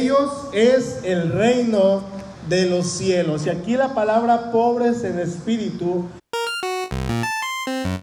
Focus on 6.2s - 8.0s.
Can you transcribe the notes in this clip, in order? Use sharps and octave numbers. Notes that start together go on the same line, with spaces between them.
A#4
F6
F#4
C2
A#2
A5
C6
C4
F#2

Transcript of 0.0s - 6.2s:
ellos es el reino de los cielos. Y aquí la palabra pobres en espíritu